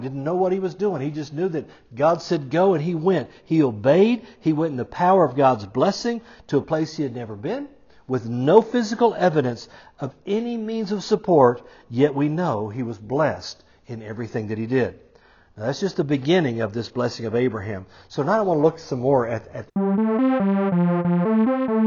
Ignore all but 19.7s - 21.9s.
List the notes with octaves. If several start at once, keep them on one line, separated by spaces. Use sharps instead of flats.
G3
A3
C4
G3
F3
F3
A3
C4
A3